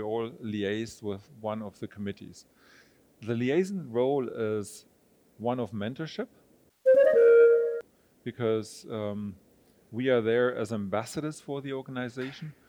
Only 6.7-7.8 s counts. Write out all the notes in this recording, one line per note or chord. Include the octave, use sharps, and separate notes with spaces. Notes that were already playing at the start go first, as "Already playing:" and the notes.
C5
C#5
D#5
A#4